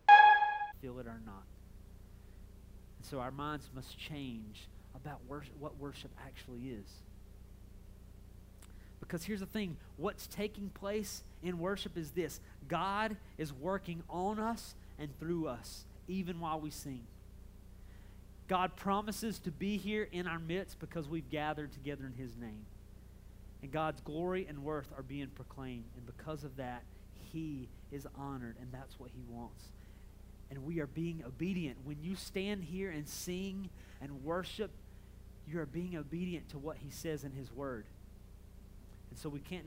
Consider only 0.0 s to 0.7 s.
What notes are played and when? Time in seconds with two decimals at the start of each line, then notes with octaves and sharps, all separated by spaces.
0.09 G#5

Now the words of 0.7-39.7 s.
feel it or not. And so our minds must change about worship, what worship actually is. Because here's the thing what's taking place in worship is this God is working on us and through us, even while we sing. God promises to be here in our midst because we've gathered together in His name. And God's glory and worth are being proclaimed. And because of that, He is honored, and that's what He wants. And we are being obedient. When you stand here and sing and worship, you are being obedient to what He says in His Word. And so we can't